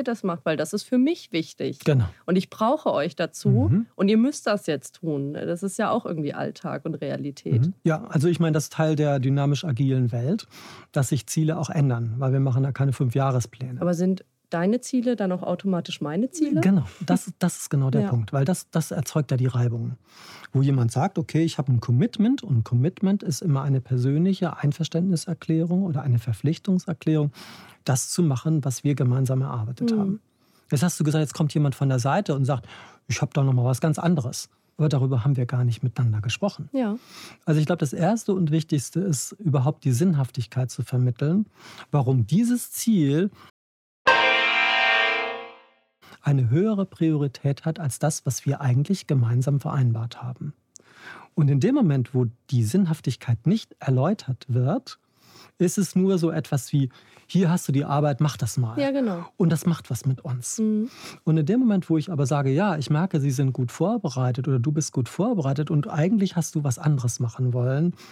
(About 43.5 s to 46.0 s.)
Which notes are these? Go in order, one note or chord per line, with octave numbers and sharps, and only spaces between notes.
A2 A#3 C4 C5 A#5